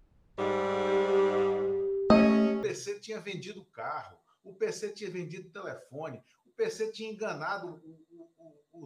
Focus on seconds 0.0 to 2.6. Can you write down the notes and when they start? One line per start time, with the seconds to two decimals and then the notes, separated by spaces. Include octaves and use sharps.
0.38 G#2 G3
0.87 G4
2.10 A3 C#4 D#5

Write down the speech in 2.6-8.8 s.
PC tinha vendido carro, o PC tinha vendido telefone, o PC tinha enganado o, o,